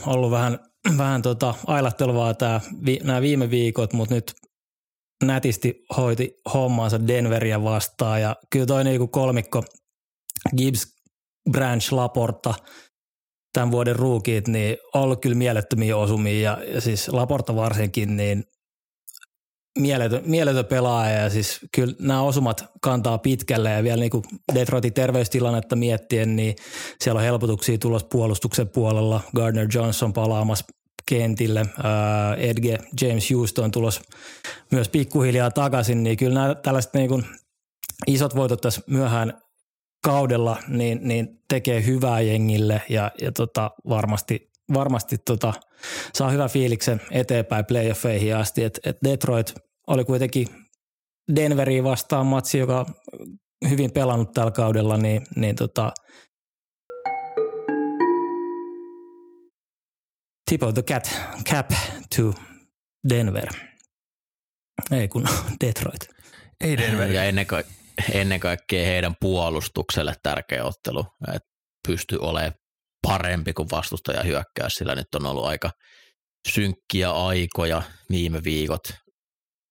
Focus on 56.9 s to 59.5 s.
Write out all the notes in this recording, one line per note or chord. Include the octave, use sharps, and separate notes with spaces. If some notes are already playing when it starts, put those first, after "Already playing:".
Already playing: B4
G5
A4
D4
F4